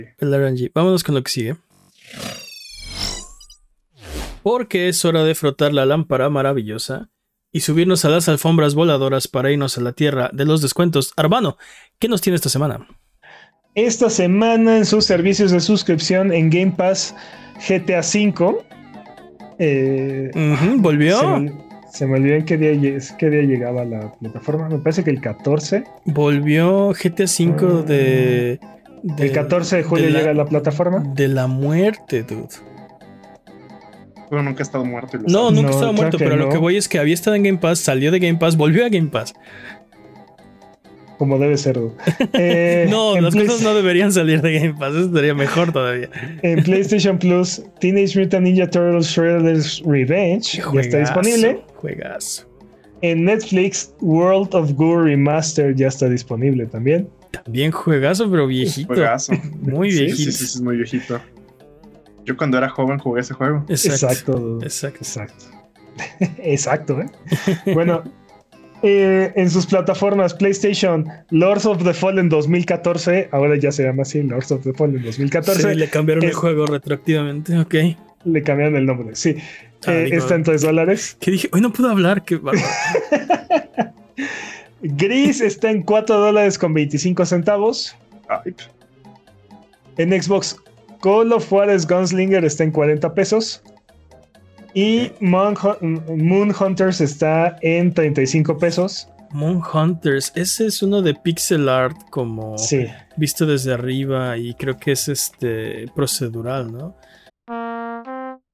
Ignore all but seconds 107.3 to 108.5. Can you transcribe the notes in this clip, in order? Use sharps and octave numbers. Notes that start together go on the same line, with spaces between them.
A#3
C4